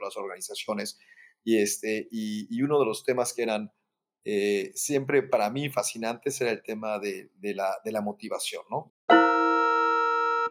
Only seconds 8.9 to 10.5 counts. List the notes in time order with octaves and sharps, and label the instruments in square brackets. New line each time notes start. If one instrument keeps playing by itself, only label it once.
[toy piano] E4 C5 F5 [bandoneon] A#4 E6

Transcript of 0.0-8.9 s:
de las organizaciones. Y, este, y, y, uno de los temas que eran eh, siempre para mí fascinante era el tema de, la, de la motivación, ¿no?